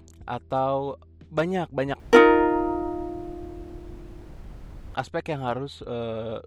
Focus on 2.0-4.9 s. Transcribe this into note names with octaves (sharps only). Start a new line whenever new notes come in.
D#4 F4 A#4